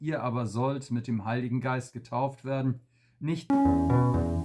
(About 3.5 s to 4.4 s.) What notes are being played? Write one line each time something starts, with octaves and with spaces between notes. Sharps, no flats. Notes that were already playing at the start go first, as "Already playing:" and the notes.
Already playing: C#4
E2
B2
E2